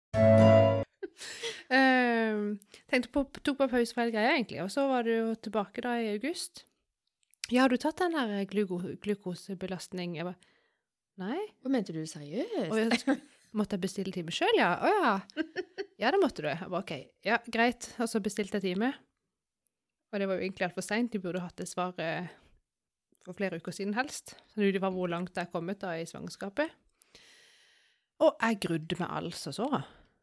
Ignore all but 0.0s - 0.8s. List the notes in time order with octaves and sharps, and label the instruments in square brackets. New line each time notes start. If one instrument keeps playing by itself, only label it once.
[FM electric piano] G#2 A3 [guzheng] C#4 A4 [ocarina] E5
[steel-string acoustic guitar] A#4 B4 F5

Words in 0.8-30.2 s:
uh, tenkte på, tok på pause fra hele greia, egentlig. Og så var du jo tilbake da i august. Ja, har du tatt den der gluko, glukosebelastning? Jeg bare Nei. Hva mente du seriøst? Måtte jeg bestille time sjøl, ja? Å ja. Ja, det måtte du. Jeg bare OK. Ja, greit. Og så bestilte jeg time. Og det var jo egentlig altfor seint. De burde hatt det svaret for flere uker siden helst. Så det var hvor langt jeg er kommet da i svangerskapet. Og jeg grudde meg altså så.